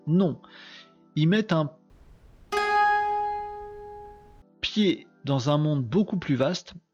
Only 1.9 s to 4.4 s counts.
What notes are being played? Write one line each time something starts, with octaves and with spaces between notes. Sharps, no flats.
G#4 G#5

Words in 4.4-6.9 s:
pied dans un monde beaucoup plus vaste